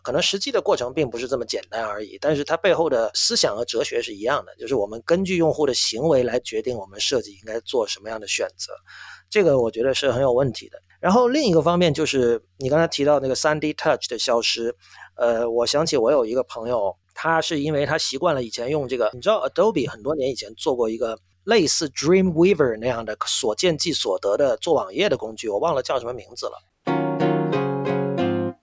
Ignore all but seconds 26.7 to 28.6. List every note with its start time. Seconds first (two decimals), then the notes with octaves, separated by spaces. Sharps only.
26.87 D#3 F#3 A#3 C#4 F4
27.20 D#3 F#3 A#3 C#4 F4
27.52 C#3 F#3 C#4 G#4 C5
27.85 C#3 F#3 C#4 G#4 C5
28.18 G#2 F3 C4 F4